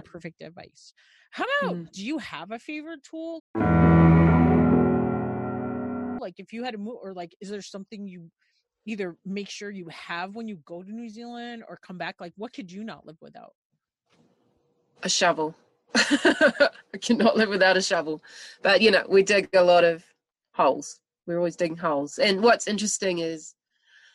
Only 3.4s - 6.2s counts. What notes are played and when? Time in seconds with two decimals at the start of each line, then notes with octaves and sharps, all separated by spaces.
3.55 A2
3.60 E2 G#2
3.82 F#2
4.05 G#2
4.27 B1 B2
4.45 F#3
4.50 G#2 G#3
4.71 F#2 F#3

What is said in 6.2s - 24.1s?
Like if you had to move or like is there something you either make sure you have when you go to New Zealand or come back? Like what could you not live without? a shovel. I cannot live without a shovel. But you know, we dig a lot of holes. We're always digging holes. And what's interesting is